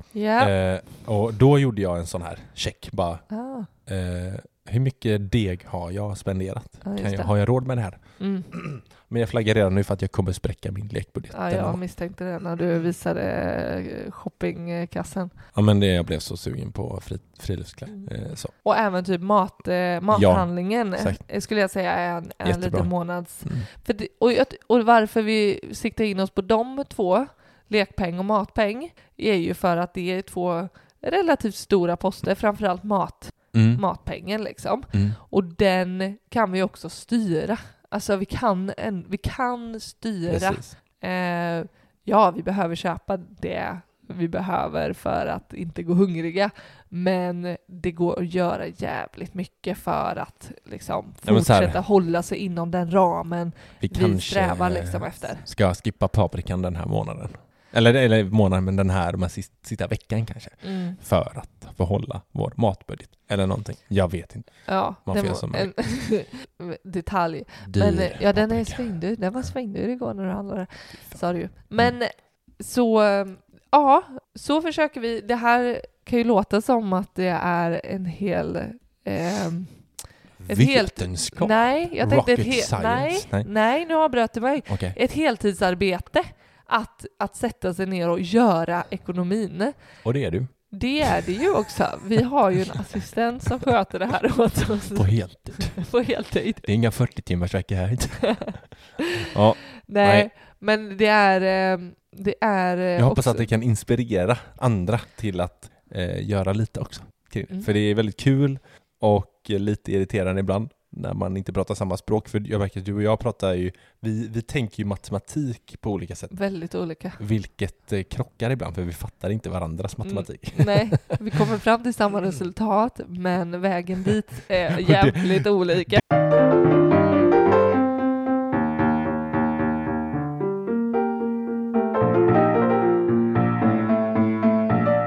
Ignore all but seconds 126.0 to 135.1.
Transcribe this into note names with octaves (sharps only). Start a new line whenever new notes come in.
D#3 D5 F5
A#4 D5
C4
F4 A4
D#3
D4 F4
G2 D#4
D4
F3
G4 A#4
G2
A4 C5
C4
C4
C4
D#2
D#2
D#2
D#2
D#2
D#2
D3
G3
A#3
A#3 G4 A#4
A#3
A#3
A3 G4 A#4
A4 C5
A#1
F4 A4
A#1
D#4 G4
A#2 A#4
C5
G4 A#4
F3
A#2
A#1
A2
A3
A2
A3
A#1
D5